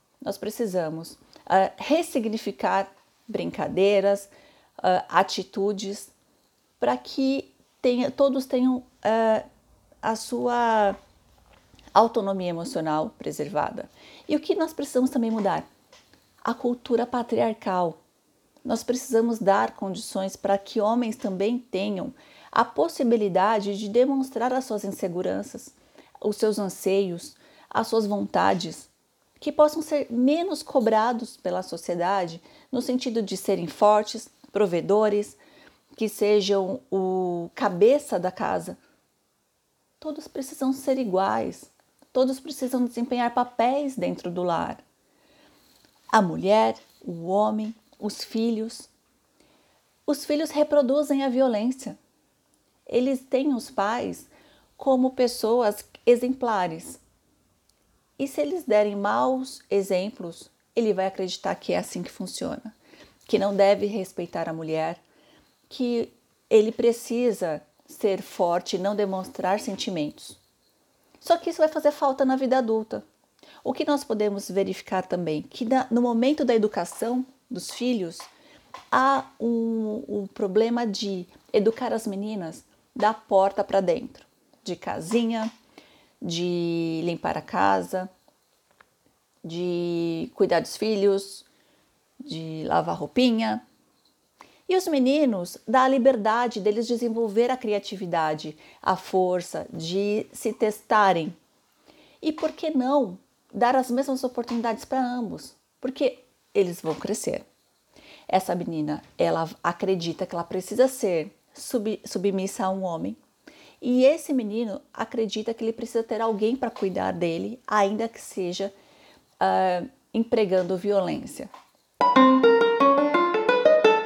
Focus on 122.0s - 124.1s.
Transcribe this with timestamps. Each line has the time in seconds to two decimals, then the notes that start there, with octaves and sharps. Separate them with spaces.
122.01 B5
122.16 C4
122.43 A#4
122.61 A#4
122.80 C#4
122.98 D4
123.14 F4
123.34 A4
123.49 B4
123.65 D#5
123.84 A4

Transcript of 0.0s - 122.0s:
nós precisamos uh, ressignificar brincadeiras, uh, atitudes, para que tenha, todos tenham uh, a sua autonomia emocional preservada. E o que nós precisamos também mudar? A cultura patriarcal. Nós precisamos dar condições para que homens também tenham a possibilidade de demonstrar as suas inseguranças, os seus anseios, as suas vontades, que possam ser menos cobrados pela sociedade no sentido de serem fortes, provedores, que sejam o cabeça da casa. Todos precisam ser iguais, todos precisam desempenhar papéis dentro do lar. A mulher, o homem, os filhos. Os filhos reproduzem a violência. Eles têm os pais como pessoas exemplares. E se eles derem maus exemplos, ele vai acreditar que é assim que funciona que não deve respeitar a mulher, que ele precisa ser forte e não demonstrar sentimentos. Só que isso vai fazer falta na vida adulta. O que nós podemos verificar também? Que no momento da educação dos filhos, há um, um problema de educar as meninas da porta para dentro, de casinha, de limpar a casa, de cuidar dos filhos, de lavar roupinha. E os meninos dá a liberdade deles desenvolver a criatividade, a força de se testarem. E por que não dar as mesmas oportunidades para ambos? Porque eles vão crescer. Essa menina, ela acredita que ela precisa ser sub, submissa a um homem E esse menino acredita que ele precisa ter alguém para cuidar dele, ainda que seja uh, empregando violência.